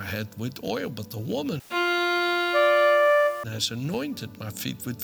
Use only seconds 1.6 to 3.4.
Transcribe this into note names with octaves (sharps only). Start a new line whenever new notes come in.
F4
D5